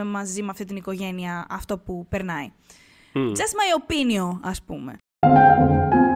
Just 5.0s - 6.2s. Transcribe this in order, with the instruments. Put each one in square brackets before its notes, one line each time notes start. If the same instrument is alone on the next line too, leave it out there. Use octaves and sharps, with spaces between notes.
[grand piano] D3 G#3 C4 F5
G5
F5
F2 D3 G#3 C4
F3 C4 G#5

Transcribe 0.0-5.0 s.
μαζί με αυτή την οικογένεια αυτό που περνάει. Μμ. Just my opinion, ας πούμε.